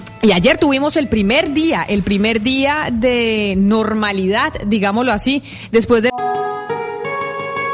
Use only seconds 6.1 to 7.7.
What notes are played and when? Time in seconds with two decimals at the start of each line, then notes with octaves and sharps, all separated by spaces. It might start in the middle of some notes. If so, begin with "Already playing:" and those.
Already playing: B3
6.18 G#4
6.35 G#4
6.69 A#4
7.04 C#5
7.21 C#5
7.39 C#5
7.56 C#5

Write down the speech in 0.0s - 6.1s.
Y ayer tuvimos el primer día, el primer día de normalidad, digámoslo así, después de